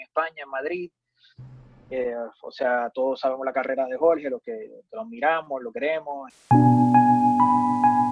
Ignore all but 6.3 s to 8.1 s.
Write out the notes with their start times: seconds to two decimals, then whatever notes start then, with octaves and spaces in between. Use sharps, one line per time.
6.51 B2 B3 D4 G#5
6.94 G#5
7.40 B5
7.84 G#5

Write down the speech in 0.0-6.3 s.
España, en Madrid. Eh, o sea, todos sabemos la carrera de Jorge, lo que lo miramos, lo queremos.